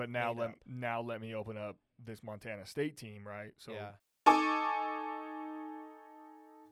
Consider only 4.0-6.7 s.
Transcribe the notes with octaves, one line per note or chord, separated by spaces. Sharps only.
D#4 A4 G#5 C#6 D6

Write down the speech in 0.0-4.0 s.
But now let up. now let me open up this Montana State team, right? So Yeah.